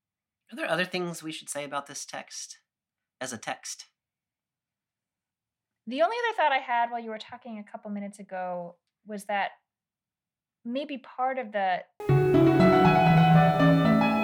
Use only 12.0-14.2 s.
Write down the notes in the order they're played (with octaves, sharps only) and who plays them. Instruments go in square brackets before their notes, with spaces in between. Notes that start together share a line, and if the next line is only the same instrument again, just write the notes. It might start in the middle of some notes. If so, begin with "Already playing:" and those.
Already playing: [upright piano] G#4
[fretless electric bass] C#3 [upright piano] F#4
[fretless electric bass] D4 [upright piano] E4
[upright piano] F#4
[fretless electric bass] F#3 [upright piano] E5
[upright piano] F#5
[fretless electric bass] E3 [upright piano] G#5
[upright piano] F#5
[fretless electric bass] E3 [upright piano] E5
[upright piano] F#5
[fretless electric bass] E3 [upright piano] D5
[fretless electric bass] C#4 [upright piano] D5
[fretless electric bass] A3 [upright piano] E5
[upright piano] G#5